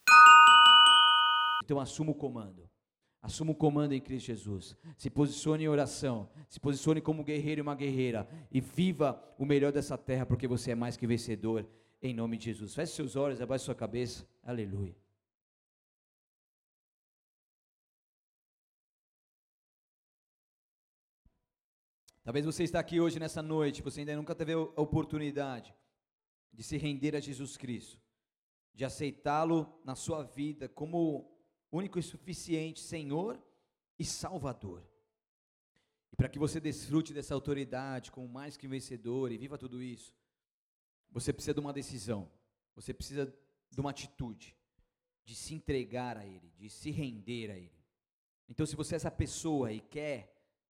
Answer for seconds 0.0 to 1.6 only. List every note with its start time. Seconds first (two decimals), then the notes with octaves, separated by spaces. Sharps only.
0.07 A#5 D#6 F#6 D#7
0.26 F7
0.47 F#7
0.66 F#7
0.86 G7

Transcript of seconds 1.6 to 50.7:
Então assuma o comando. Assuma o comando em Cristo Jesus. Se posicione em oração. Se posicione como guerreiro e uma guerreira. E viva o melhor dessa terra, porque você é mais que vencedor. Em nome de Jesus. Feche seus olhos, abaixe sua cabeça. Aleluia. Talvez você está aqui hoje nessa noite, você ainda nunca teve a oportunidade de se render a Jesus Cristo, de aceitá-lo na sua vida como único e suficiente Senhor e Salvador. E para que você desfrute dessa autoridade como mais que vencedor e viva tudo isso, você precisa de uma decisão, você precisa de uma atitude, de se entregar a Ele, de se render a Ele. Então, se você é essa pessoa e quer